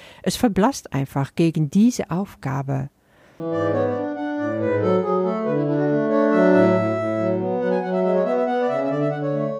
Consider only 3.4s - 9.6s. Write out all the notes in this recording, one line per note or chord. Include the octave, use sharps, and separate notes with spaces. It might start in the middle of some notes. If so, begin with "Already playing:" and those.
Already playing: E3
G#2 D5
B3 C#5
D5
D4
D4 F#5
A2 D5
G#2 B4
F#3 A4
F#3 G#4
A3 A4
D3 B4
E4
D4 E4
F#4
A3
D4 C#5
F#3 E5
A2 E5
A2
A2
F#3
B3
F#3 F#5
G#5
F#3 F#5
E5
G#3 E5
C#5
B3 E5
E5
B3 F#5
D5
C#3 E5
E5
D3 D5
E5
D3 F#5
C#5
A3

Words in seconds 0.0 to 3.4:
es verblasst einfach gegen diese Aufgabe.